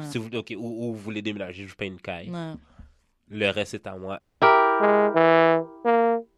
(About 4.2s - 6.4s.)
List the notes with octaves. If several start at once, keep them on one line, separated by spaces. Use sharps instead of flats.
E4 G4 A#4
G#3
E3
A#3